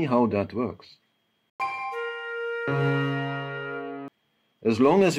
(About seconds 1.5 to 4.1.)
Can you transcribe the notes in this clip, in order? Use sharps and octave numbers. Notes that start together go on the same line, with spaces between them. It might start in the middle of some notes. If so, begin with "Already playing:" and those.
G5 C6 D7
A#4
C#3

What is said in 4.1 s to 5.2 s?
As long as